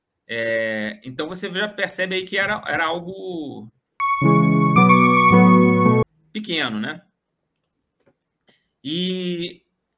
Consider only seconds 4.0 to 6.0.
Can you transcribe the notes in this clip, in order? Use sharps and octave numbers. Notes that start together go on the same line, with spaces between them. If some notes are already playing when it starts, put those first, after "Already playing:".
Already playing: C#6
C#3 E3 G#3
B2 F#3 B3 D6
C#6
C#6
C#6
A2 F#3 B3
B2 A3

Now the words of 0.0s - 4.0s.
É, então você já percebe aí que era, era algo